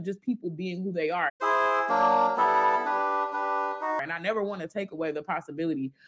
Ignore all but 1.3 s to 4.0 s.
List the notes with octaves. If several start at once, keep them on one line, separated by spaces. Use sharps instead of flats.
E4 G#4 C5
F#3 A#3 D4
G3 B3 E4 A4
D4 G4 B4
D4 G4 B4
D#4 F#4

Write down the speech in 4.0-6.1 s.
And I never want to take away the possibility